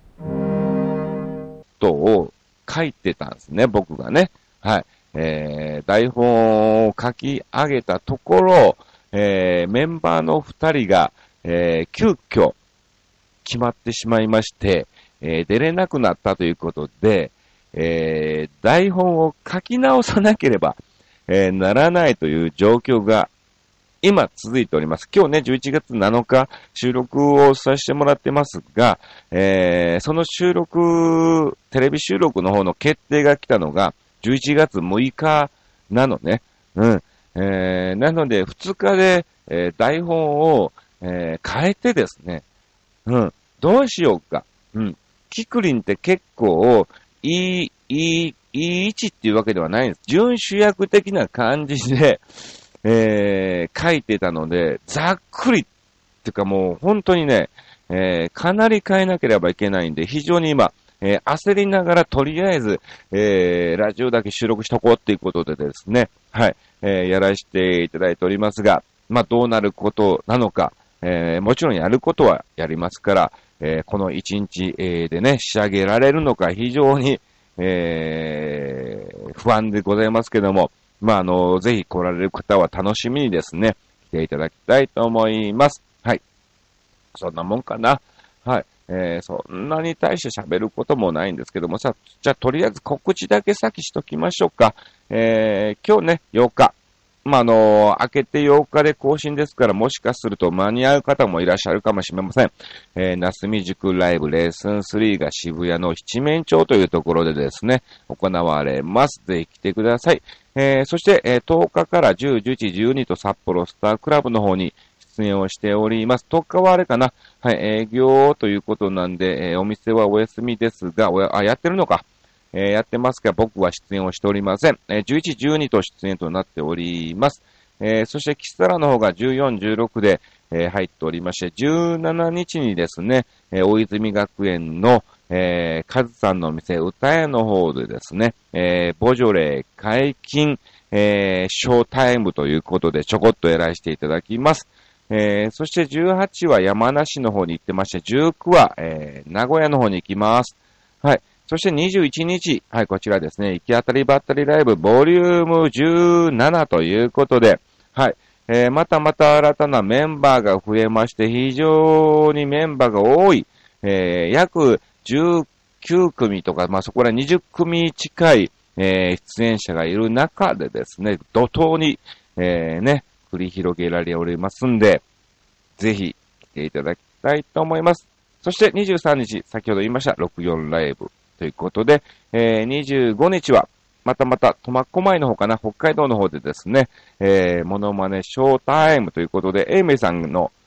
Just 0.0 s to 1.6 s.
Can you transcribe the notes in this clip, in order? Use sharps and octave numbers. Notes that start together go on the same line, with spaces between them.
F2 D#3 G3